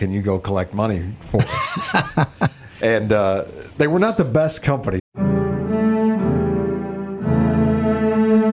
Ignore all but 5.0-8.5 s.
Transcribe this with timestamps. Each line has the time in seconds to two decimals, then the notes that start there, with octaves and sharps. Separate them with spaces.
5.16 E2 C#3 G3
5.68 A3
6.19 E2 C#3 G3
7.22 E2 C#3 A3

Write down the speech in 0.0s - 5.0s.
Can you go collect money for us? and uh, they were not the best company.